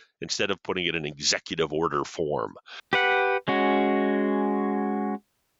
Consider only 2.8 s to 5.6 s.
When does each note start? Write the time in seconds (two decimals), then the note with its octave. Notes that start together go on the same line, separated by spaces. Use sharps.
2.93 G4 B4 F#5
3.48 G#3 C#4 F#4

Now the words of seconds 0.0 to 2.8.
Instead of putting it in executive order form,